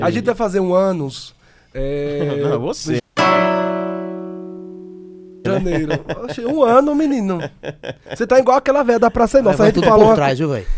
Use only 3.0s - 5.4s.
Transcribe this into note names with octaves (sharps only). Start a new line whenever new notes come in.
F#3 E4 D5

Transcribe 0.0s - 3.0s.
a gente vai fazer um anos. É, Não, você, em né?